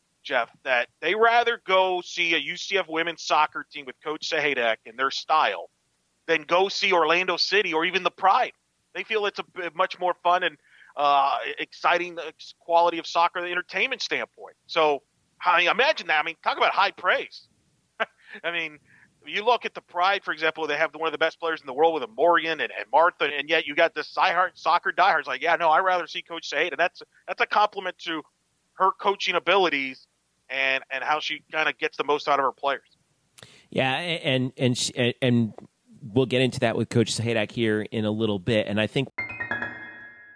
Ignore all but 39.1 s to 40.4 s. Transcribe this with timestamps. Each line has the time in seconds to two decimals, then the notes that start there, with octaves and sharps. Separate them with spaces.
39.18 C7
39.29 D#7
39.40 A#6
39.51 G#6
39.62 G#6